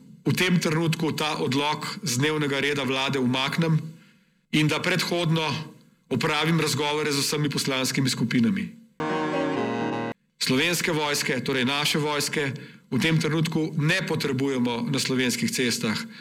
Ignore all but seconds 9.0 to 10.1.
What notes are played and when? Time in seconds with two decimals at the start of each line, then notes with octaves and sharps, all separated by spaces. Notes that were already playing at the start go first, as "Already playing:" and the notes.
Already playing: D#3 E3 A#3 C4
9.10 F#3
9.33 C#4
9.56 A#2 G#3
9.80 D#3
9.91 A#2